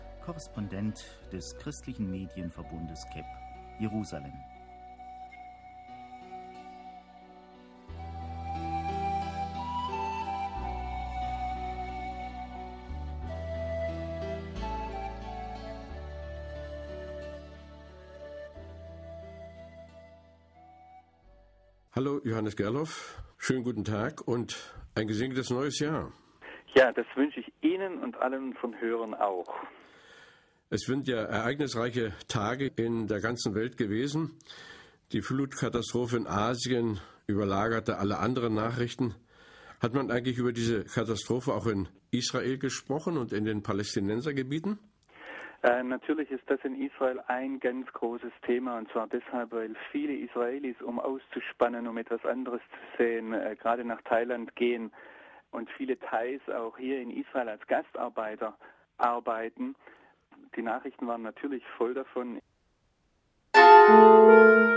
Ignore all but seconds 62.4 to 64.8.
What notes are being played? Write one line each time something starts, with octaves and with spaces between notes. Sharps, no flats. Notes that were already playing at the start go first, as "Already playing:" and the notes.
F4 F#4 G#4 A5
A3
A#4